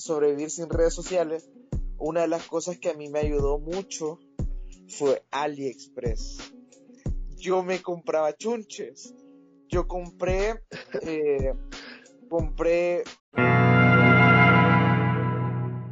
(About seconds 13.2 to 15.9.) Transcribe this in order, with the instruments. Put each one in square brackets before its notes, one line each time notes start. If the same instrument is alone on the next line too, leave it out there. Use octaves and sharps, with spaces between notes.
[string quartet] F#2 D3 E3 [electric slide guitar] B2 [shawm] F5